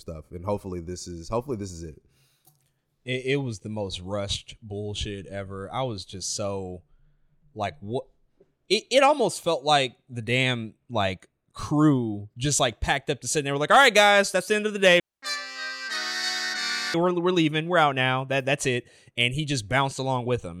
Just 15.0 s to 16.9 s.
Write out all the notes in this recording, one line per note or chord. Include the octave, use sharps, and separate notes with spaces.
C4 G4 D5
D#5
A3 D#4 F#4 D#5
F#5
G3 A#3 D4 F#4 F#5